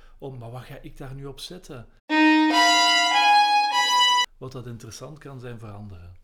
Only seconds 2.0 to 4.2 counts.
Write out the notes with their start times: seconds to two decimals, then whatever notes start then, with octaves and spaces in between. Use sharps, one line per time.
2.10 D#4
2.52 F5 B5
3.13 G#5
3.72 B5